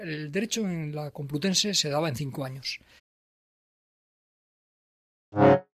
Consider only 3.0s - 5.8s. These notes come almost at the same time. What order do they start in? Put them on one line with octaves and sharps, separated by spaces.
G#2 C#3 F#3